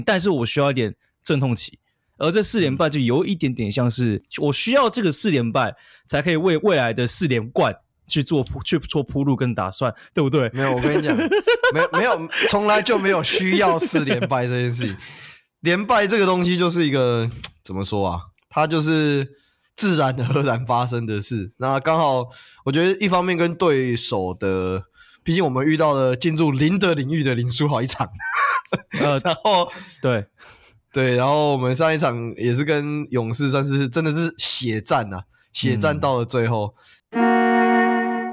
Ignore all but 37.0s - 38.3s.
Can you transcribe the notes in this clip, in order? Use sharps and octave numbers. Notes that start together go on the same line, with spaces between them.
A#3 F#4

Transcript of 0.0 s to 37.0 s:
但是我需要一点阵痛期，而这四连败就有一点点像是，我需要这个四连败才可以为未来的四连冠去做铺去做铺路跟打算，对不对？没有，我跟你讲，没没有，从来就没有需要四连败这件事情。连败这个东西就是一个怎么说啊？它就是自然而然发生的事。那刚好，我觉得一方面跟对手的，毕竟我们遇到了进入林的领域的林书豪一场，呃， 然后对对，然后我们上一场也是跟勇士算是真的是血战啊，血战到了最后，嗯、